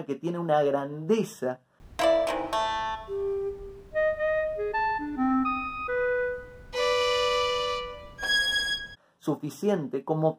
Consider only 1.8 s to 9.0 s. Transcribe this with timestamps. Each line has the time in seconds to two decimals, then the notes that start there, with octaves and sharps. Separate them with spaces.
1.99 A#3 E4 D5 E5
2.27 C3 D#3 E3
2.53 A3
3.07 G4
3.94 D#5
4.17 D#5
4.57 G#4
4.74 A5
4.99 D4
5.17 C4
5.45 D#6
5.88 B4
6.74 B4 D5
8.24 G#6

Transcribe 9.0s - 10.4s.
suficiente como